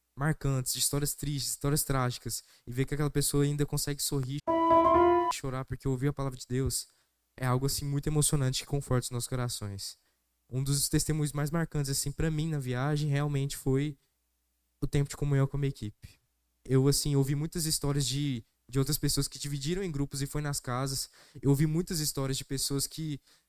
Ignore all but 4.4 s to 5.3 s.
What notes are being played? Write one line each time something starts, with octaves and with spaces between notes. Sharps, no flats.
E4 B5
E4
E4 C6
F4 B5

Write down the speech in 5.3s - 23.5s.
chorar porque ouviu a palavra de Deus, é algo assim muito emocionante que conforta os nossos corações. Um dos testemunhos mais marcantes assim para mim na viagem realmente foi o tempo de comunhão com a minha equipe. Eu assim ouvi muitas histórias de de outras pessoas que dividiram em grupos e foi nas casas. Eu ouvi muitas histórias de pessoas que